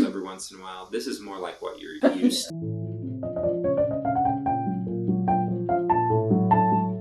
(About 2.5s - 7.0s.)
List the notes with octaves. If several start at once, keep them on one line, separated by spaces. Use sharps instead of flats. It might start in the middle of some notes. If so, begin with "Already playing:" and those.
Already playing: E3
A2
F3
C3
F3 D#5
D#5
F3 D5
C#3 C#5
D5
C#3
D#5
C#3 F5
F#5
C#3 G5
A#2 G5
F#3
A#2
F#3
A#2 G5
F3
F3 F5
A#2 A5
A2
F#3
A2 A5
F#3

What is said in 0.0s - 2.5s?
every once in a while. This is more like what you're used